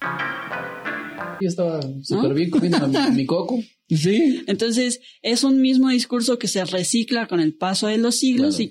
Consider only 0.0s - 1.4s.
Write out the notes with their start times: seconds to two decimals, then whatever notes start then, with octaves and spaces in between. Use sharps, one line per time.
0.02 C#3 F3 C#4
0.19 A#3 C4 C#4 E4 G5
0.51 F2 C3 B3 B4
0.85 A3 D4 E4 F4
1.18 G2 F3